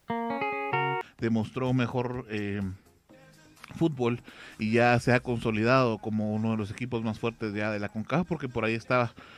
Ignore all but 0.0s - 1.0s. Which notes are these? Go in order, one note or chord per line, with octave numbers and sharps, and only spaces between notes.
A#3
C#4
G#4
C#4
C#3 F#4 A#4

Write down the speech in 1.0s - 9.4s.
demostró mejor... Eh, fútbol y ya se ha consolidado como uno de los equipos más fuertes ya de la CONCACAF porque por ahí estaba